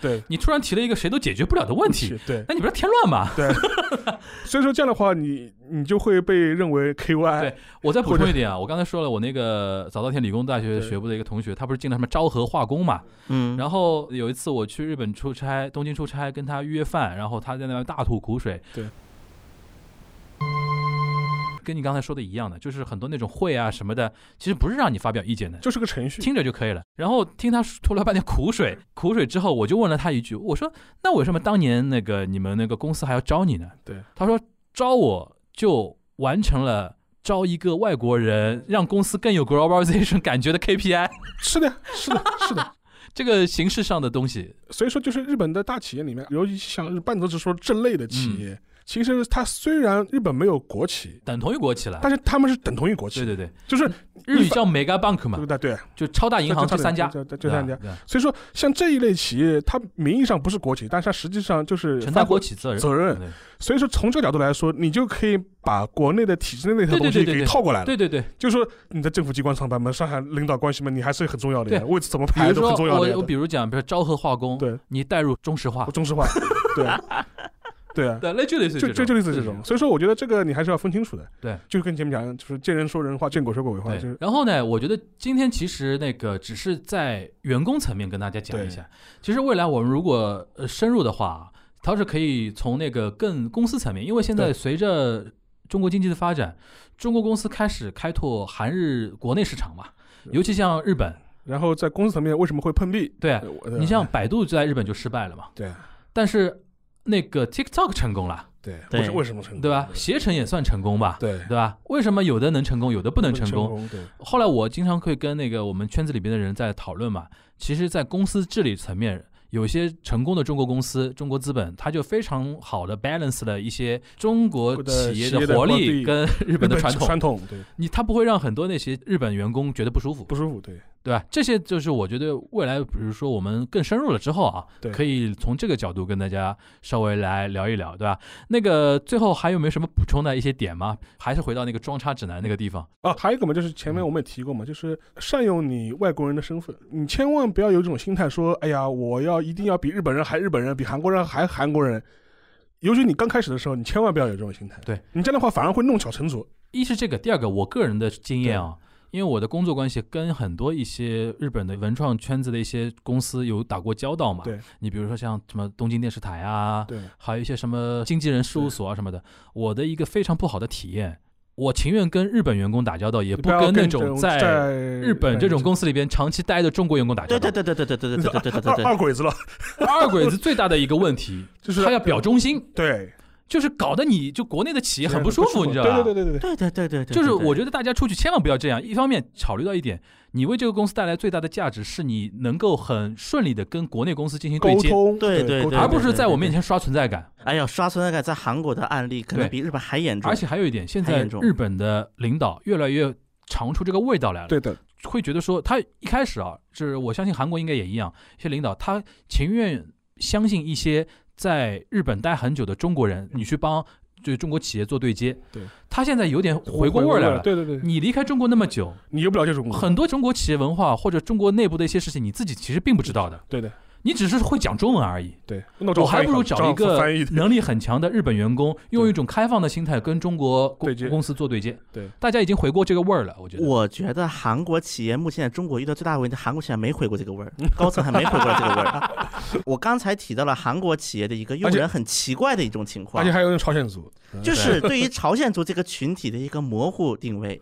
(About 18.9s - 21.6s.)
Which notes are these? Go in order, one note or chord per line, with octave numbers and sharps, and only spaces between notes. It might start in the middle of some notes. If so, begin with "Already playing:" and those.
D3 C6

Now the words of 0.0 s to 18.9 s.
对。你突然提了一个谁都解决不了的问题，对。那你不是添乱吗？对，所以说这样的话，你你就会被认为 KY，对我再补充一点啊，我刚才说了，我那个早稻田理工大学学部的一个同学，他不是进了什么昭和化工嘛？嗯，然后有一次我去日本出差，东京出差，跟他约饭，然后他在那边大吐苦水，对。